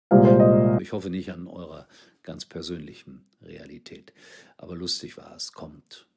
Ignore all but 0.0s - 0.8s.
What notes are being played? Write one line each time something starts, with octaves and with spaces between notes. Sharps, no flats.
C2 A#2 G#3 C5 F5
C5
D#5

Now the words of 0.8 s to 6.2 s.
ich hoffe nicht an eurer ganz persönlichen Realität. Aber lustig war es. Kommt,